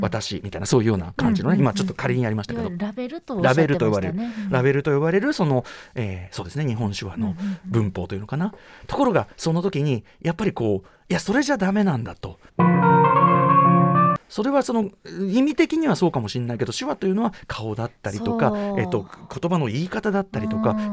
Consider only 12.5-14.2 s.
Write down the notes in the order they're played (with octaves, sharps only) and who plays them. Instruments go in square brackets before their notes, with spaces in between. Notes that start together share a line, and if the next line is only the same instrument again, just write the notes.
[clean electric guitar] F3 B4
C#3
A#4
C#3
C#3 C5
F3 C#5
C5
C#3
C#3 C#5
F3
C#3
C#3 D5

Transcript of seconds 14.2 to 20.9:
それはその意味的にはそうかもしれないけど手話というのは顔だったりとかえっと言葉の言い方だったりとかうん。